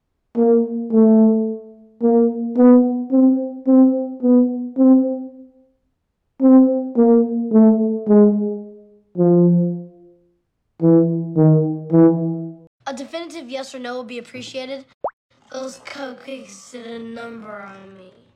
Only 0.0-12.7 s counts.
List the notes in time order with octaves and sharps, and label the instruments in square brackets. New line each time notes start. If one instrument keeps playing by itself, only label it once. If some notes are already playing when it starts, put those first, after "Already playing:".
[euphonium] A#3
A3
A#3
B3
C4
C4
B3
C4
C4
A#3
A3
G#3
F3
E3
D#3
E3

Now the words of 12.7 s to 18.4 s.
A definitive yes or no will be appreciated. Those cupcakes did a number on me.